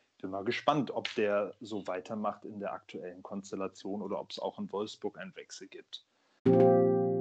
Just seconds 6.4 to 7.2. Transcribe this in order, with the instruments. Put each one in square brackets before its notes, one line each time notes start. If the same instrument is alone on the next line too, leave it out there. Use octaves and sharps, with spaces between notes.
[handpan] A#2 F3 C4 G4
F4
G4